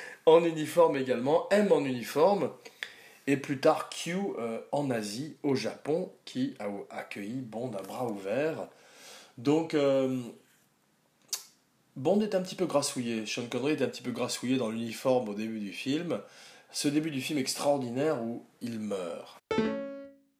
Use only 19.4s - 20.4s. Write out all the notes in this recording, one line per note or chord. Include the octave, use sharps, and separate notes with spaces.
A4
A3
C#4